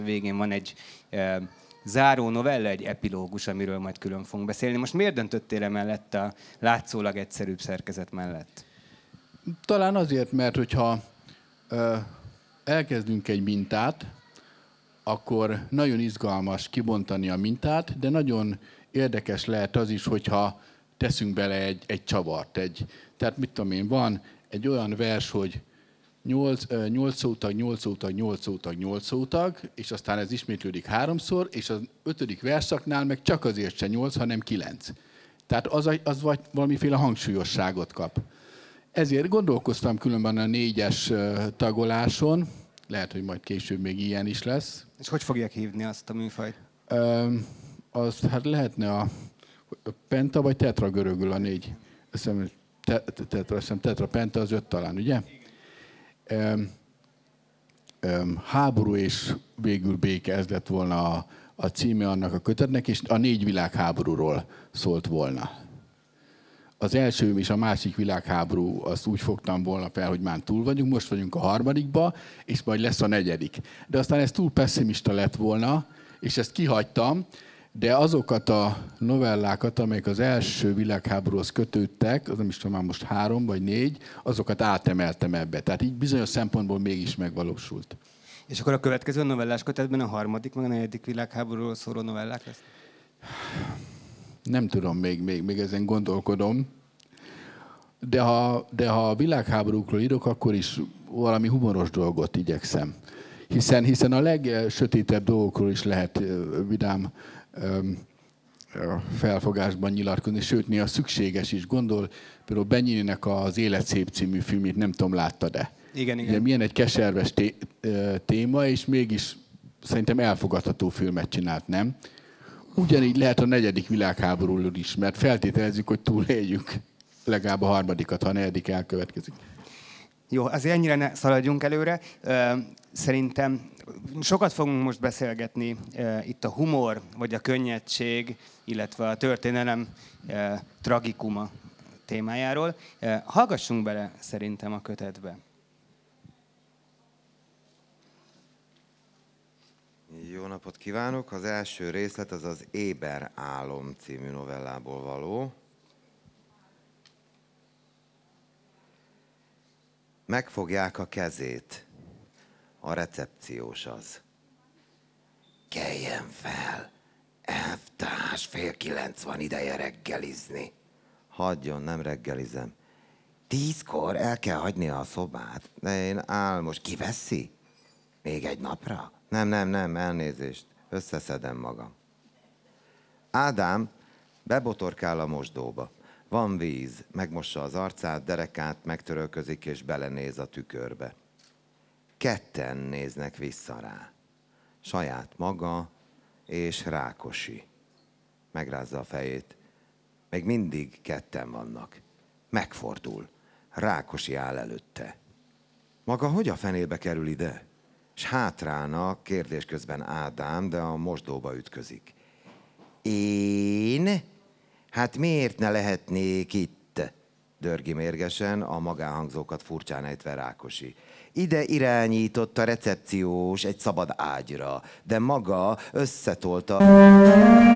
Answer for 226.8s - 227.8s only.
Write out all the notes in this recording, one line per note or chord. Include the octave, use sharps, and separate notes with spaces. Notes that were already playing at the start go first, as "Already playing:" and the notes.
Already playing: G3
G#3
A#3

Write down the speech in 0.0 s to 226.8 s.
a végén van egy záró novella, egy epilógus, amiről majd külön fogunk beszélni. Most miért döntöttél emellett a látszólag egyszerűbb szerkezet mellett? Talán azért, mert hogyha ö, elkezdünk egy mintát, akkor nagyon izgalmas kibontani a mintát, de nagyon érdekes lehet az is, hogyha teszünk bele egy, egy csavart. Egy, tehát mit tudom én, van egy olyan vers, hogy 8, 8 szótag, 8 szótag, 8 szótag, 8 szótag, és aztán ez ismétlődik háromszor, és az ötödik verszaknál meg csak azért se 8, hanem 9. Tehát az, az vagy valamiféle hangsúlyosságot kap. Ezért gondolkoztam különben a négyes tagoláson, lehet, hogy majd később még ilyen is lesz. És hogy fogják hívni azt a műfajt? Ö, az hát lehetne a, a penta vagy tetra görögül a négy. Azt hiszem, te, tetra, azt hiszem, tetra, penta az öt talán, ugye? Um, háború és végül béke, ez lett volna a, a címe annak a kötetnek, és a négy világháborúról szólt volna az első és a másik világháború, azt úgy fogtam volna fel, hogy már túl vagyunk, most vagyunk a harmadikba, és majd lesz a negyedik. De aztán ez túl pessimista lett volna, és ezt kihagytam, de azokat a novellákat, amelyek az első világháborúhoz kötődtek, az nem is tudom már most három vagy négy, azokat átemeltem ebbe. Tehát így bizonyos szempontból mégis megvalósult. És akkor a következő novellás kötetben a harmadik, meg a negyedik világháborúról szóló novellák lesz? Nem tudom, még, még, még ezen gondolkodom. De ha, de ha a világháborúkról írok, akkor is valami humoros dolgot igyekszem. Hiszen, hiszen a legsötétebb dolgokról is lehet vidám felfogásban nyilatkozni, sőt, néha szükséges is. Gondol, például Benyininek az Élet szép című filmét, nem tudom, láttad-e? Igen, igen. Ugye, milyen egy keserves té- téma, és mégis szerintem elfogadható filmet csinált, nem? Ugyanígy lehet a negyedik világháborúról is, mert feltételezzük, hogy túléljük legalább a harmadikat, ha a negyedik elkövetkezik. Jó, azért ennyire ne szaladjunk előre. Szerintem sokat fogunk most beszélgetni itt a humor, vagy a könnyedség, illetve a történelem tragikuma témájáról. Hallgassunk bele szerintem a kötetbe. Jó napot kívánok! Az első részlet az az Éber álom című novellából való. Megfogják a kezét. A recepciós az. Keljen fel, elvtárs fél kilenc van ideje reggelizni. Hagyjon, nem reggelizem. Tízkor el kell hagyni a szobát. De én álmos. Kiveszi? Még egy napra? Nem, nem, nem, elnézést. Összeszedem magam. Ádám bebotorkál a mosdóba. Van víz, megmossa az arcát, derekát, megtörölközik és belenéz a tükörbe. Ketten néznek vissza rá. Saját maga és Rákosi. Megrázza a fejét. Még mindig ketten vannak. Megfordul. Rákosi áll előtte. Maga hogy a fenébe kerül ide? S hátrálna kérdés közben Ádám, de a mosdóba ütközik. Én? Hát miért ne lehetnék itt? Dörgi mérgesen, a magánhangzókat furcsán ejtve Rákosi. Ide irányított a recepciós egy szabad ágyra, de maga összetolta